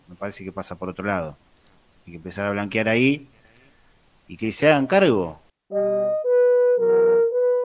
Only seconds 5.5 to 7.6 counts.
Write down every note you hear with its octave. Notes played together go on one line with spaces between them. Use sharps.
B2 G3 D#5
B4
E2 B2 F#3 A#4
B4